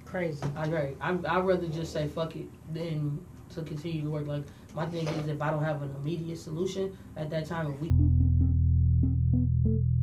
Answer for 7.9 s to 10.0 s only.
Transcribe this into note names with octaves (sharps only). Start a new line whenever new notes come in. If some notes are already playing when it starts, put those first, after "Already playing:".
Already playing: E1 E2 B2
D4
C4
C4
C4
B3
A3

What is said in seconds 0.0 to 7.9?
Crazy. I agree. I'm, I'd rather just say fuck it than to continue to work. Like my thing is, if I don't have an immediate solution at that time, if we